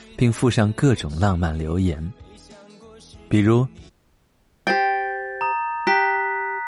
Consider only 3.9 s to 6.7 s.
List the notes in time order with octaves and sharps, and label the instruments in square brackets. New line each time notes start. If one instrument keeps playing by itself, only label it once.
[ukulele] G4 C5 G5 [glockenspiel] G6 A6
[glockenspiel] A#5 D#6
[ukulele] G4 [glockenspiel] A#5 F#6 B6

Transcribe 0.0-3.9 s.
并附上各种浪漫留言，比如